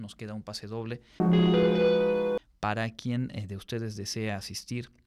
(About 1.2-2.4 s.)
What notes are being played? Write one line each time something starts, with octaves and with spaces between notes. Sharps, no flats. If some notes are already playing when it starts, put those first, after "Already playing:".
Already playing: F3 G#3 D#4 F#4
G#4
B4
B4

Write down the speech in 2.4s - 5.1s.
para quien eh, de ustedes desea asistir